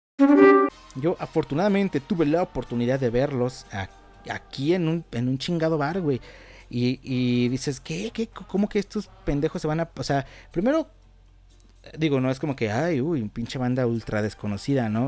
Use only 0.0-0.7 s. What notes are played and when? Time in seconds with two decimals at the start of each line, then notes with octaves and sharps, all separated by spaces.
0.19 C#4
0.28 D4
0.36 G4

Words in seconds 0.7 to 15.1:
Yo afortunadamente tuve la oportunidad de verlos aquí en un, en un chingado bar, güey. Y, dices, ¿qué, ¿qué? ¿Cómo que estos pendejos se van a... O sea, primero, digo, no es como que, ay, uy, un pinche banda ultra desconocida, ¿no?